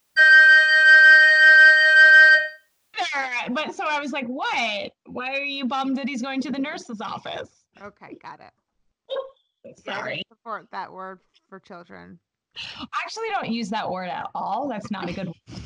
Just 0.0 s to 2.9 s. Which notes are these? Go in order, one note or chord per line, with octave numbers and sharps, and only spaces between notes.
D#5 G6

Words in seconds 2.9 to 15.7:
neither. But so I was like, what? Why are you bummed that he's going to the nurse's office? Okay, got it. Sorry. don't support that word for children. I actually don't use that word at all. That's not a good